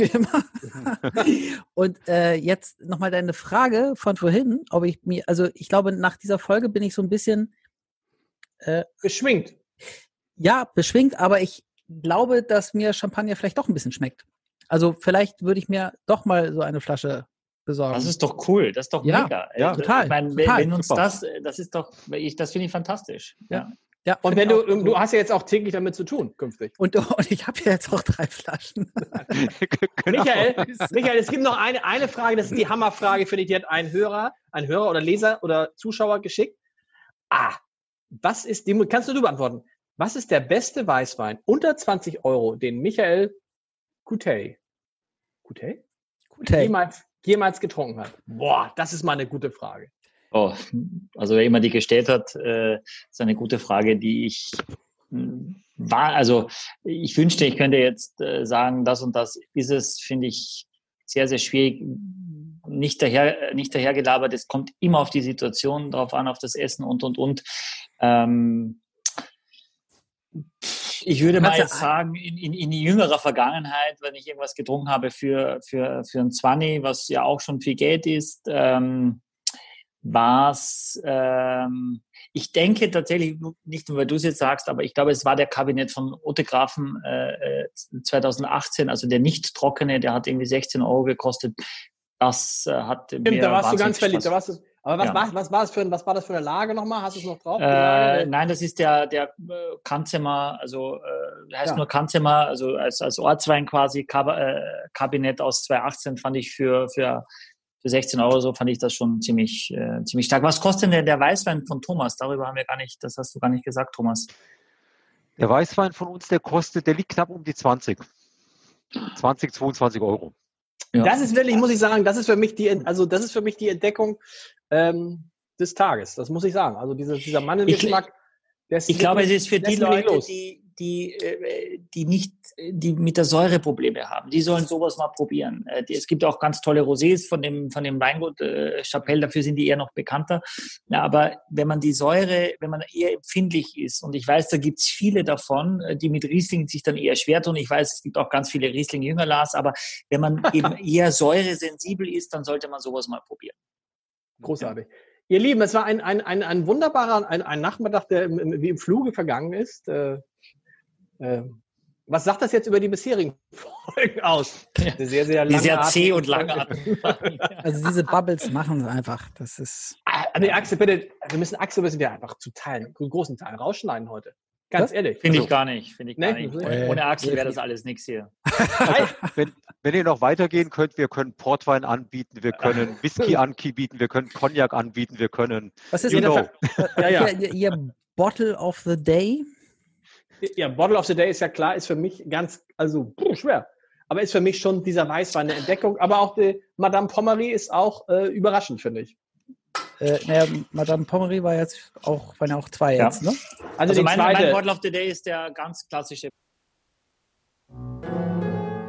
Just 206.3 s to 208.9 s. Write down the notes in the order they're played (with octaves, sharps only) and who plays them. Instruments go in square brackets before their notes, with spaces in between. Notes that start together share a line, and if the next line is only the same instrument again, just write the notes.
[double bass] B1
[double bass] G#2 F3 [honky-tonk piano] E3 F#4
[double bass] A2 A3 [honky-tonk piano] G#4